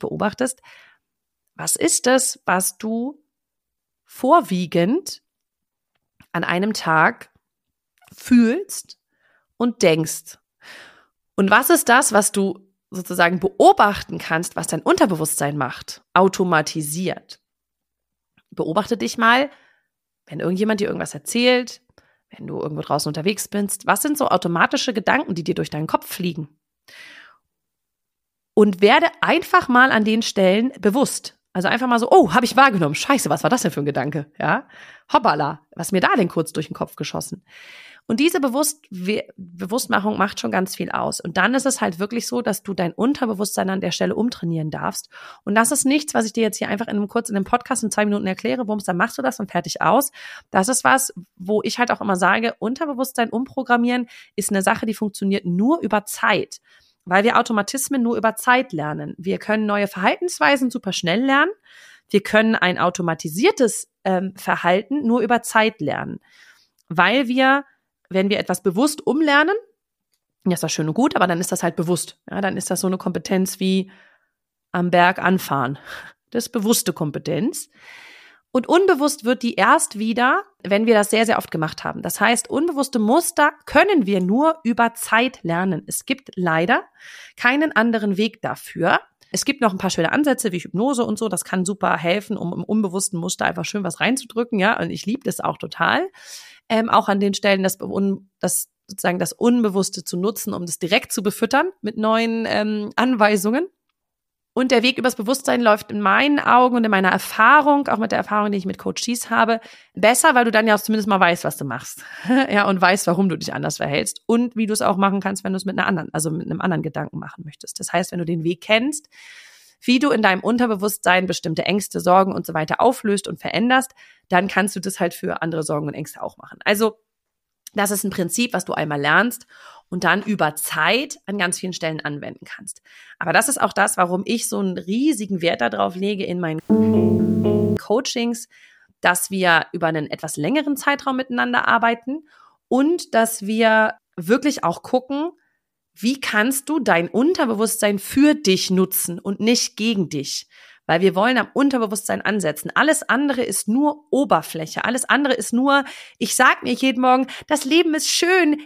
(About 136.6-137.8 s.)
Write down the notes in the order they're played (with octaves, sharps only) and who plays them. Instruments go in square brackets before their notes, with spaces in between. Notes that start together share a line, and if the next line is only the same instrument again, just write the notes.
[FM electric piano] G#2 [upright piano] A3
[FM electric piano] F3 G#3
G#2
F3 G#3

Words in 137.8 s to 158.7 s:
Coachings, dass wir über einen etwas längeren Zeitraum miteinander arbeiten und dass wir wirklich auch gucken, wie kannst du dein Unterbewusstsein für dich nutzen und nicht gegen dich weil wir wollen am Unterbewusstsein ansetzen. Alles andere ist nur Oberfläche. Alles andere ist nur, ich sag mir jeden Morgen, das Leben ist schön.